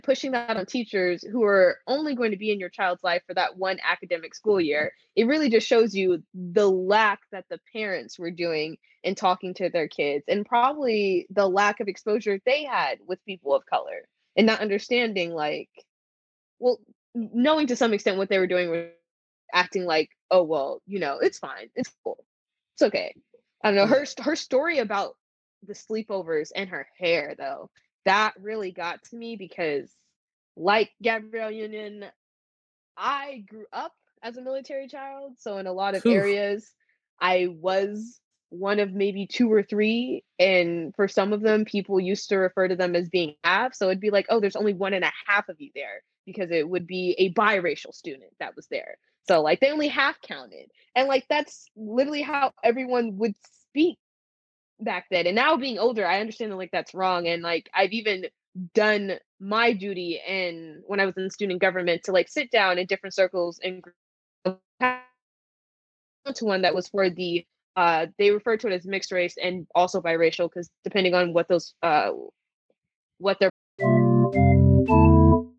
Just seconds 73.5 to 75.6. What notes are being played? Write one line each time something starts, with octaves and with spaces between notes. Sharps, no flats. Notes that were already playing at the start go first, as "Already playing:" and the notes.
C3 G3 A#3 F4 E5
F2 C3 G3 F5
E2 D3 A3 E4 A5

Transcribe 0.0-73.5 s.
pushing that on teachers who are only going to be in your child's life for that one academic school year it really just shows you the lack that the parents were doing in talking to their kids and probably the lack of exposure they had with people of color and not understanding like well knowing to some extent what they were doing was acting like oh well you know it's fine it's cool it's okay i don't know her her story about the sleepovers and her hair though. That really got to me because like Gabrielle Union, I grew up as a military child. So in a lot of Oof. areas, I was one of maybe two or three. And for some of them, people used to refer to them as being half. So it'd be like, oh, there's only one and a half of you there because it would be a biracial student that was there. So like they only half counted. And like that's literally how everyone would speak back then. And now being older, I understand that like that's wrong. And like I've even done my duty and when I was in student government to like sit down in different circles and to one that was for the uh they referred to it as mixed race and also biracial because depending on what those uh what their